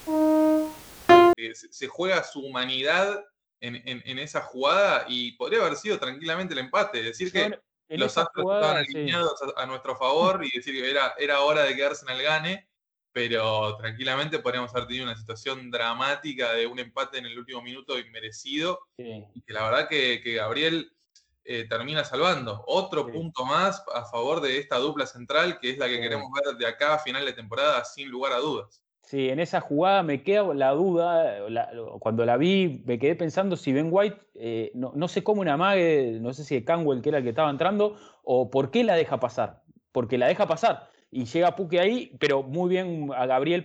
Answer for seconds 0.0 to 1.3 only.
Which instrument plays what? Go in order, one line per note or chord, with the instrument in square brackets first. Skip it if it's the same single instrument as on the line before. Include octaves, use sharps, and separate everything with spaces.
[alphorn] D#4
[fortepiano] F4